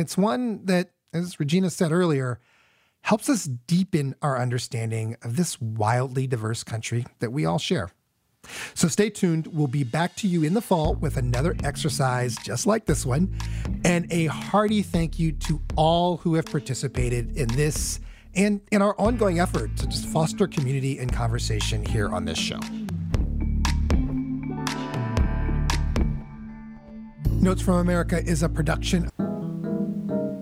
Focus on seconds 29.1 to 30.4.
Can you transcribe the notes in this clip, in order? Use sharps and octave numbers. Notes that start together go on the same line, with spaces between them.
E3 G3 G#3 B3 E4 G#4
E3
G3 G#3 A#3 E4
C#3 G3 G#3 D#4 A#4 D#5